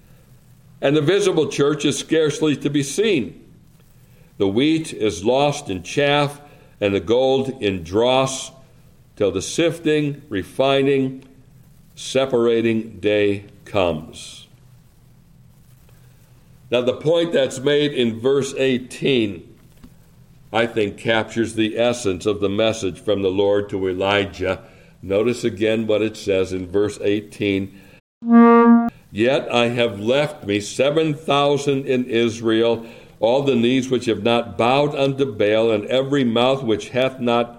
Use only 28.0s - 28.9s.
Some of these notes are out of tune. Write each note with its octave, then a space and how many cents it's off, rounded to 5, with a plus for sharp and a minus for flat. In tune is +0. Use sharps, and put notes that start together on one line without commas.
A#3 +5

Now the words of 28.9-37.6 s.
Yet I have left me 7,000 in Israel, all the knees which have not bowed unto Baal, and every mouth which hath not